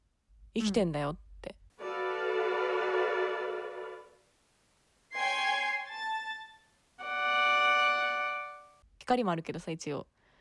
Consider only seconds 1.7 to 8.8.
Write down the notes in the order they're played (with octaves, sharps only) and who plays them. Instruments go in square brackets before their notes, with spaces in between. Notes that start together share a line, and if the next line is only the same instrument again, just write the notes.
[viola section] F#4 A4 B4 D5 F5
[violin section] C#5 G5 G#5 C6 G#6 C7
A5 A6
[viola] D5 F#5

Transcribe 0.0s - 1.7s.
生きてんだよって、